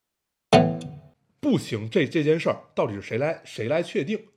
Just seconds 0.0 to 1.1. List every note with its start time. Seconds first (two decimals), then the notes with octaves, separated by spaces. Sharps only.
0.53 A2 E3 B3